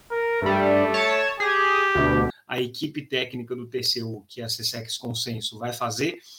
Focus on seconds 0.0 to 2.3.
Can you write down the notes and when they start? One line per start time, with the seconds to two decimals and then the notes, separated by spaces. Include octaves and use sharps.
0.10 A#4
0.42 G2 G3 A3
0.94 C#5 A5
1.40 G4 G#4
1.95 D2 B2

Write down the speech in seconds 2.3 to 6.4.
a equipe técnica do TCU, que é a CSEX Consenso, vai fazer